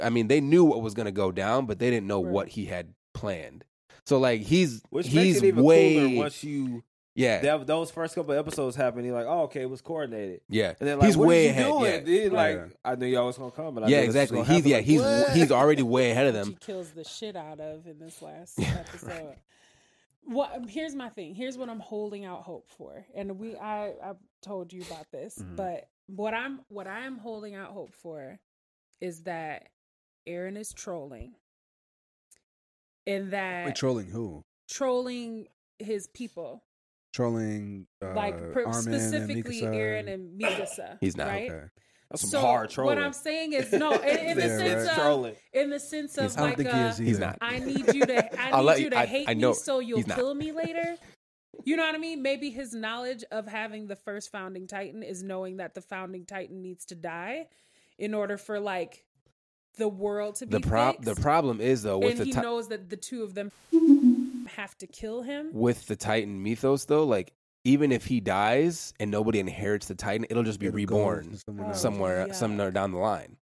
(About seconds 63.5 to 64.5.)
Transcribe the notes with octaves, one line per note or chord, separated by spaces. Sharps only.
E4
C#4
B3